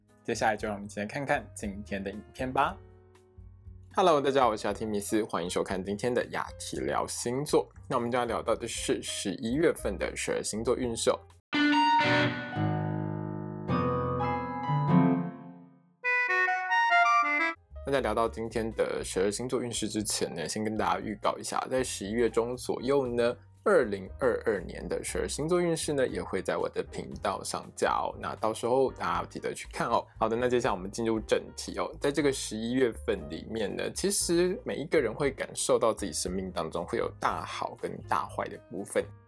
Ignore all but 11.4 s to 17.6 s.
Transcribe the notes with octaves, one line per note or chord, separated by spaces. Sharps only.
D4
A#5
B2 D4
G#1 F#5
F2 C3 B3 G4 C#5 D#6
G#5 B5 E6 C7
D3 B5
F3 F#3 A3 C4
B4
F#4
F#5
A#5
F5
D6
D4
E4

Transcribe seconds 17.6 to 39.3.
那在聊到今天的十二星座运势之前呢，先跟大家预告一下，在十一月中左右呢。二零二二年的十二星座运势呢，也会在我的频道上架哦。那到时候大家记得去看哦。好的，那接下来我们进入正题哦。在这个十一月份里面呢，其实每一个人会感受到自己生命当中会有大好跟大坏的部分。